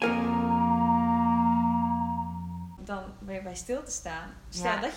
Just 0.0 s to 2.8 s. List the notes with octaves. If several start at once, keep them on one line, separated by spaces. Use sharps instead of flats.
F2 A#3 A#4 G#5 A#5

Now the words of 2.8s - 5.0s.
dan weer bij stil te staan. Stel dat